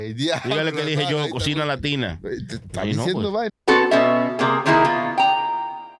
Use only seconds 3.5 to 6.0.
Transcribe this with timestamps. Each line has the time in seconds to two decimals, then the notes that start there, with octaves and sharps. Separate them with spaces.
3.68 B3 C4 F#4 A4
3.91 B2 C#4 E5
4.39 C3 A#3 G#4
4.66 C3 D#3 A#3 E4 G#4
4.85 B2 F4
5.18 G5 A#5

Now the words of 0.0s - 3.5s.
El diablo, Dígale que dije yo, cocina está- latina. Te está Ahí no, diciendo pues.